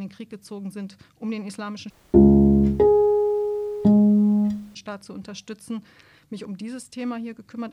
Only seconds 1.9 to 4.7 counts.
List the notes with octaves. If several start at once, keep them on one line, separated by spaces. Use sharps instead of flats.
C#2
G#4
G#3